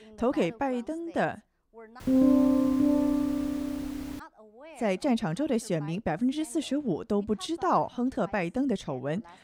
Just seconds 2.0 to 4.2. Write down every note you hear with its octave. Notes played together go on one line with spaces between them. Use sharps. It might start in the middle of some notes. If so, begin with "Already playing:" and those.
C4
D4
D4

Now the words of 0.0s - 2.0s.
投给拜登的。”